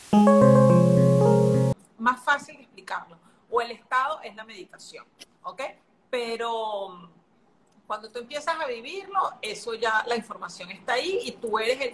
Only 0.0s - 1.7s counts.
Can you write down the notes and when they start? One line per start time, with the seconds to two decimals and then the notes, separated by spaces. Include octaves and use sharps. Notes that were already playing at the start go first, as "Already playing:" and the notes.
0.13 G#3 G#4
0.27 C#5
0.41 C3 C5
0.56 C5
0.70 F3 C5
0.97 C3
1.21 G#4
1.25 G#3 A#4
1.54 C3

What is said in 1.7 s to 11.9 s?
más fácil de explicarlo. O el estado es la meditación, ¿ok? Pero cuando tú empiezas a vivirlo, eso ya, la información está ahí y tú eres el